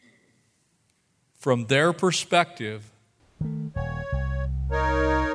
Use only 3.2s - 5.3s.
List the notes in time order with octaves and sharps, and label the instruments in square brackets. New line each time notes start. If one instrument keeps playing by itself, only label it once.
[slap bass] D#3 A3
[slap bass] D#1 [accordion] C#5
[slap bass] C2
[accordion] D#4 A#4 C#5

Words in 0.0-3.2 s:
From their perspective,